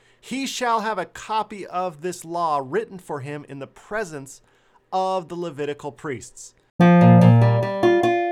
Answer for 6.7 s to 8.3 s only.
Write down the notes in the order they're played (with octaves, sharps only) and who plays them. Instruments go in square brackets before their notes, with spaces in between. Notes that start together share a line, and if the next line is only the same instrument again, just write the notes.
[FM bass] F3 [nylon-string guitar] F4
[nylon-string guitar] A#2
A#2
G3
G3
F4
F4